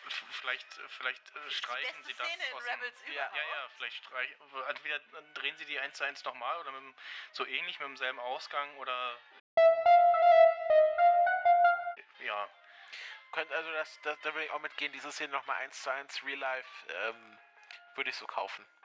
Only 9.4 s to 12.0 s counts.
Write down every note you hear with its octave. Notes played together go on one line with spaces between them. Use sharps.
E5
F5
E5
F5
E5
D#5
F5
F#5
F5
F5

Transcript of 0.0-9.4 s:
vielleicht, vielleicht äh, streichen beste sie das Szene in aus dem- Rebels ja, ja, ja, vielleicht streichen, entweder drehen sie die 1 zu 1 nochmal oder mit dem, so ähnlich mit demselben Ausgang oder